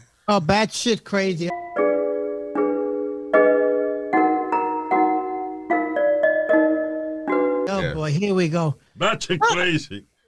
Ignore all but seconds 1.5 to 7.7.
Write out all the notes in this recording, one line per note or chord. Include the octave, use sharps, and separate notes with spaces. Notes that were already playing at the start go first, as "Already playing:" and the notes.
Already playing: F4 F5
D4 G#4 B4 D5
D4 G#4 B4
D4 G#4 B4 D#5
D#4 F#4 A#4 F#5
A#4 A#5
D#4 F#4 A#4 F#5
D#4 F4 A#4 F5
D5
D#5
D#4 A#4 D#5
D4 F#4 B4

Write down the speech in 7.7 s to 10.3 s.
Oh, Yeah. boy, here we go. Bad chick crazy.